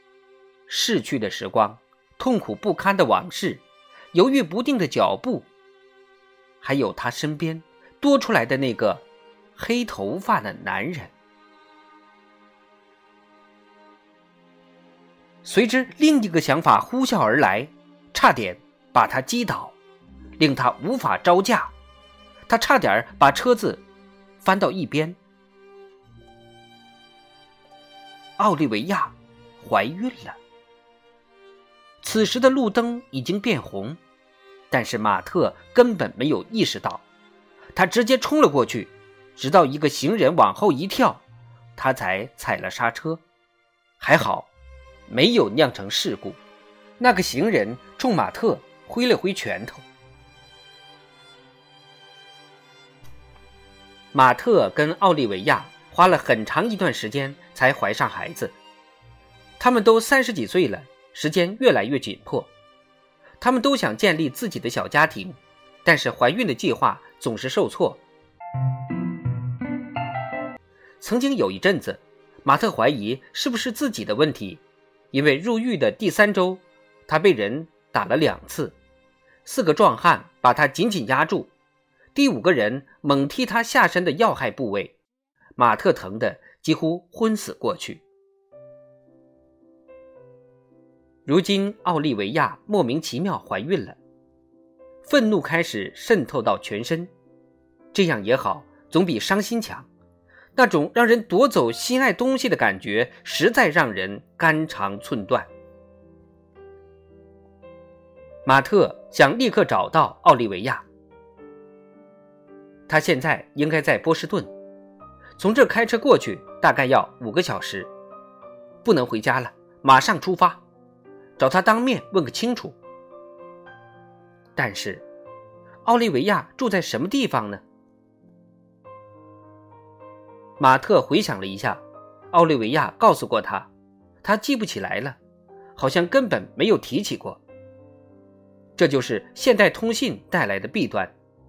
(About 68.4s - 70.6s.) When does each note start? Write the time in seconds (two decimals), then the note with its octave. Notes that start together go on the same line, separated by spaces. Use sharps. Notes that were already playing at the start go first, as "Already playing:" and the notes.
Already playing: F5 A5
68.54 C3
68.90 F3 B3 E4
69.25 B2
69.61 B3 D4
69.96 B2 F5 A5
70.14 E5 G5
70.32 B3 D4 C5 E5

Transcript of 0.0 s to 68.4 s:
逝去的时光，痛苦不堪的往事，犹豫不定的脚步，还有他身边多出来的那个黑头发的男人。随之，另一个想法呼啸而来，差点把他击倒，令他无法招架。他差点把车子翻到一边。奥利维亚怀孕了。此时的路灯已经变红，但是马特根本没有意识到，他直接冲了过去，直到一个行人往后一跳，他才踩了刹车。还好，没有酿成事故。那个行人冲马特挥了挥拳头。马特跟奥利维亚花了很长一段时间才怀上孩子，他们都三十几岁了。时间越来越紧迫，他们都想建立自己的小家庭，但是怀孕的计划总是受挫。